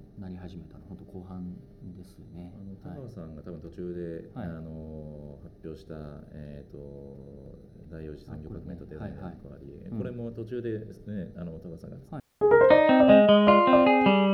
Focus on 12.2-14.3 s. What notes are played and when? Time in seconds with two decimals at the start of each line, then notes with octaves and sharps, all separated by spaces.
12.41 G#4
12.51 A#4
12.61 C5
12.70 D#4 D5
12.89 C4
13.00 D5
13.08 G#3 D#5
13.29 G#3
13.47 F4 D5
13.67 C4
13.73 D5
13.86 G#4
14.06 G3